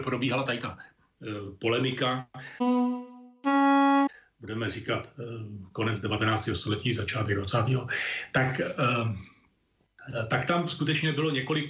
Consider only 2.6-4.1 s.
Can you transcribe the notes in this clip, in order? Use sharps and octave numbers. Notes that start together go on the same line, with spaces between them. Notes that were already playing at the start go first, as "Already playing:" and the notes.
Already playing: B3
C#4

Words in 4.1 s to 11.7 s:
budeme říkat e, konec 19. století, začátek 20. tak, e, tak tam skutečně bylo několik